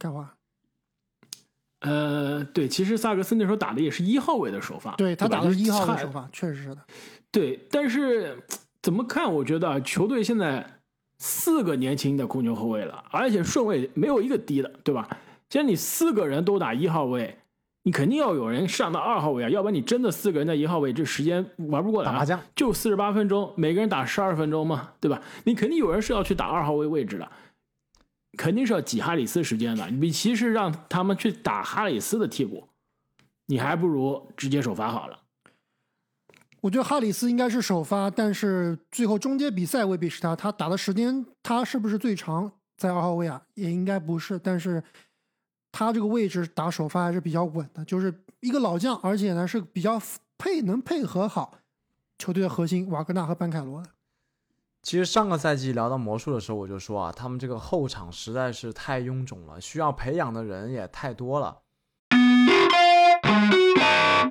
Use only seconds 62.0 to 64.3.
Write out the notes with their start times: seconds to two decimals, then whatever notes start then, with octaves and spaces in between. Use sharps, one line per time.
62.13 B3
62.47 F4 G4
62.71 F5 C6
63.25 C#2 G#3
63.52 F#4
63.77 C4 D#5